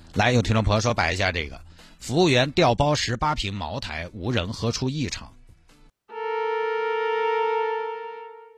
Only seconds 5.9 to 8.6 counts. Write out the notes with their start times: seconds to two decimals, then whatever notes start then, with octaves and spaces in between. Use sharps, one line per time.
6.13 A4 A#4